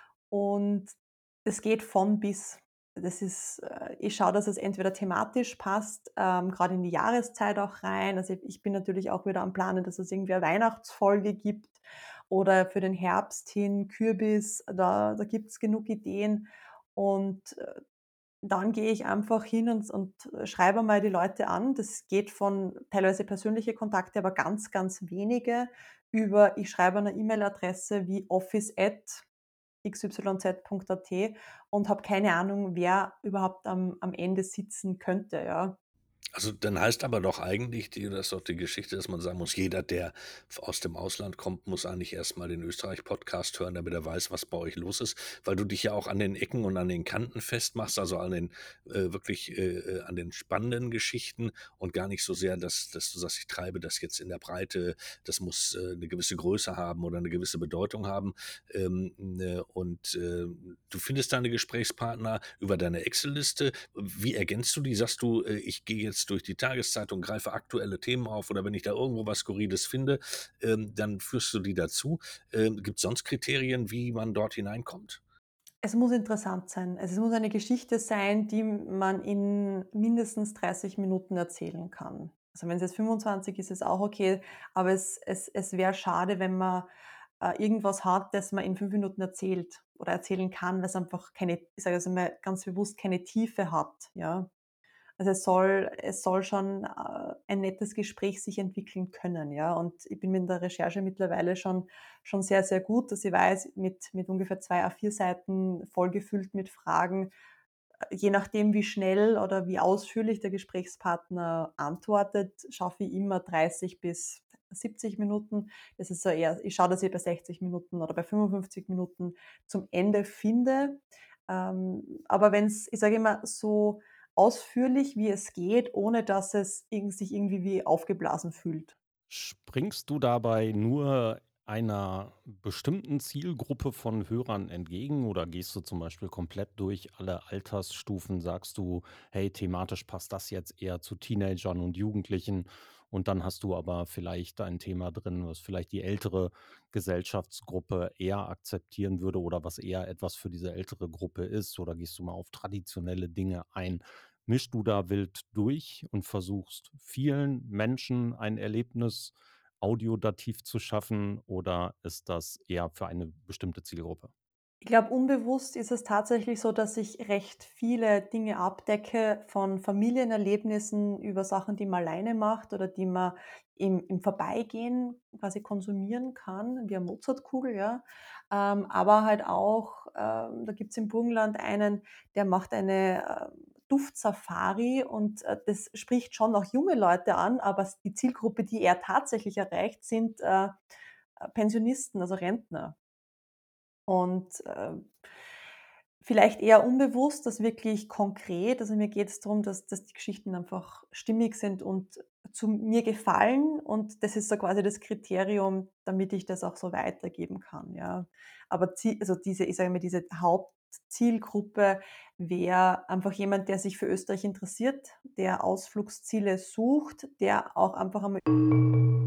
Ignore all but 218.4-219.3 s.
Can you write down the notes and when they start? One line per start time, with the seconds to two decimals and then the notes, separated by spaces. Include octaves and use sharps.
218.46 B2 D#4
218.71 B2
218.94 B2